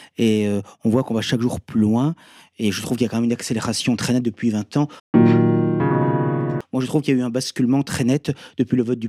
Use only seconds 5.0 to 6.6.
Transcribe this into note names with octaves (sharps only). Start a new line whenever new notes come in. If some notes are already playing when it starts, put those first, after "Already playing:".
A#2 D#3 F#3 A#3
C#3
B2
C#3